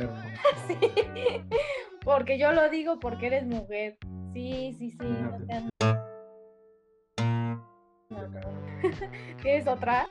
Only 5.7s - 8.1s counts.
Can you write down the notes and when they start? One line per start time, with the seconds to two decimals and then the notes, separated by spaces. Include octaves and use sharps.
5.81 A2
7.18 A#2